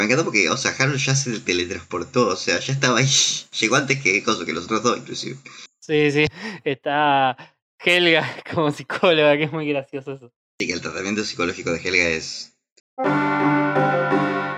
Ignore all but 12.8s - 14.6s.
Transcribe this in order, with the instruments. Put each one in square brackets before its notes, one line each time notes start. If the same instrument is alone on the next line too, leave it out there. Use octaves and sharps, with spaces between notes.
[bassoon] C4
[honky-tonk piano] G2 D3 G3 [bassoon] D4
[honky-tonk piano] G2 D3 G3
[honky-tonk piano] G2 D3 G3 [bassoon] C4
[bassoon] F3
[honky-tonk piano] G2 D3 G3